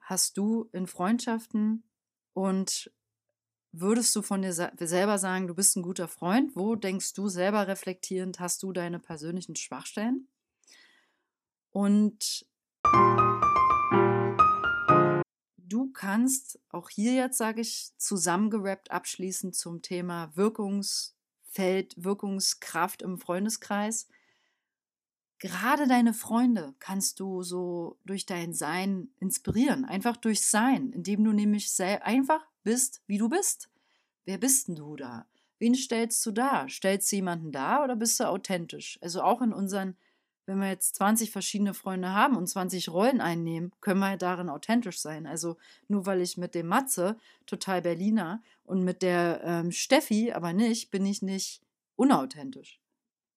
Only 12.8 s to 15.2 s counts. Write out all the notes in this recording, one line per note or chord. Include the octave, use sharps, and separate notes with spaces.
D6
A#2 G3 C6
D#6
D6
C6
D6
A#2 G3
D#6
F6
D3 F3 G#3 D#6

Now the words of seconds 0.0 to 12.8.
hast du in Freundschaften und würdest du von dir selber sagen, du bist ein guter Freund? Wo denkst du selber reflektierend, hast du deine persönlichen Schwachstellen? Und